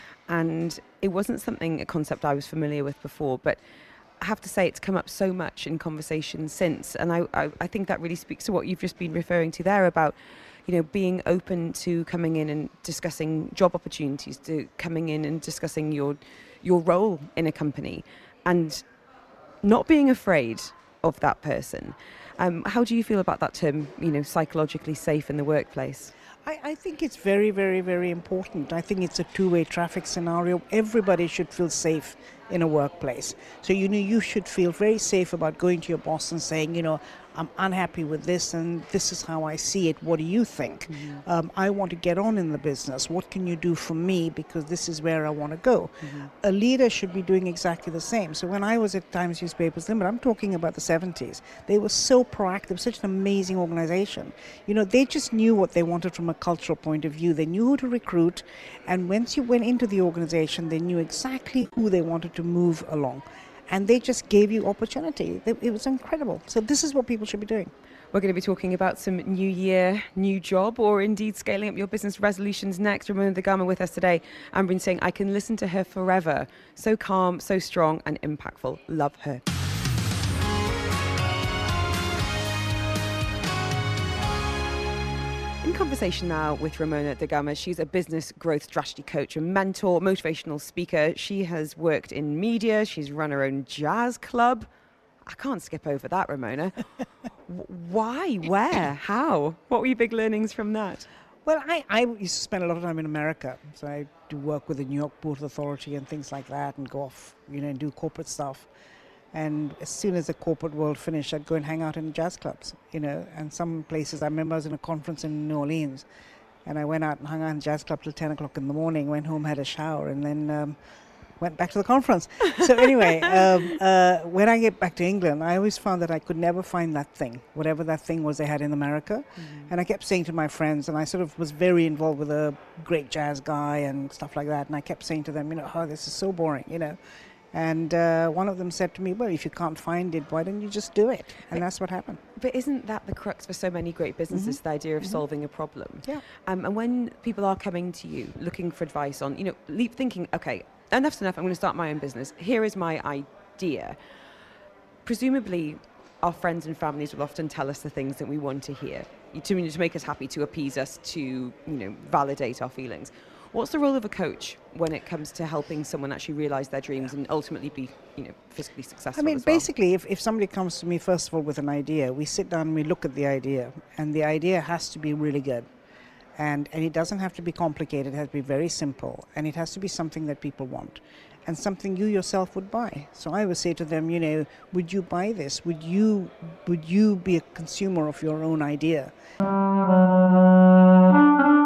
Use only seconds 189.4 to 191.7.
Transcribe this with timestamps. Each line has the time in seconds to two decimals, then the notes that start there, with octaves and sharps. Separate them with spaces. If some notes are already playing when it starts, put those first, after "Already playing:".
Already playing: G3
189.85 F#3
190.07 F#3
190.27 F#3
191.12 D4
191.39 C#4
191.43 D4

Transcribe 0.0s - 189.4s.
And it wasn't something, a concept I was familiar with before, but I have to say it's come up so much in conversation since, and I, I, I think that really speaks to what you've just been referring to there about you know, being open to coming in and discussing job opportunities, to coming in and discussing your your role in a company, and not being afraid of that person. Um, how do you feel about that term? You know, psychologically safe in the workplace. I, I, think it's very, very, very important. I think it's a two way traffic scenario. Everybody should feel safe in a workplace. So, you know, you should feel very safe about going to your boss and saying, you know, I'm unhappy with this and this is how I see it. What do you think? Mm-hmm. Um, I want to get on in the business. What can you do for me? Because this is where I want to go. Mm-hmm. A leader should be doing exactly the same. So when I was at Times Newspapers Limited, I'm talking about the 70s, they were so proactive, such an amazing organization. You know, they just knew what they wanted from a cultural point of view. They knew who to recruit. And once you went into the organization, they knew exactly who they wanted to move along and they just gave you opportunity. It was incredible. So this is what people should be doing. We're going to be talking about some new year, new job, or indeed scaling up your business resolutions next. Ramona Da Gama with us today. Been saying I can listen to her forever. So calm, so strong, and impactful. Love her. In conversation now with Ramona Da Gama. She's a business growth strategy coach, a mentor, motivational speaker. She has worked in media. She's run her own jazz club. I can't skip over that, Ramona. Why? Where? How? What were your big learnings from that? Well, I, I used to spend a lot of time in America. So I do work with the New York Port Authority and things like that and go off, you know, and do corporate stuff. And as soon as the corporate world finished, I'd go and hang out in jazz clubs, you know. And some places, I remember I was in a conference in New Orleans, and I went out and hung out in jazz club till 10 o'clock in the morning, went home, had a shower, and then um, went back to the conference. So anyway, um, uh, when I get back to England, I always found that I could never find that thing, whatever that thing was they had in America. Mm-hmm. And I kept saying to my friends, and I sort of was very involved with a great jazz guy and stuff like that. And I kept saying to them, you know, oh, this is so boring, you know. And uh, one of them said to me, Well, if you can't find it, why don't you just do it? And but, that's what happened. But isn't that the crux for so many great businesses, mm-hmm. the idea of mm-hmm. solving a problem? Yeah. Um, and when people are coming to you looking for advice on, you know, leap thinking, okay, enough's enough, I'm going to start my own business. Here is my idea. Presumably, our friends and families will often tell us the things that we want to hear to, to make us happy, to appease us, to, you know, validate our feelings. What's the role of a coach when it comes to helping someone actually realize their dreams and ultimately be, you know, physically successful? I mean, well? basically, if, if somebody comes to me, first of all, with an idea, we sit down and we look at the idea, and the idea has to be really good. And, and it doesn't have to be complicated, it has to be very simple, and it has to be something that people want and something you yourself would buy. So I would say to them, you know, would you buy this? Would you would you be a consumer of your own idea?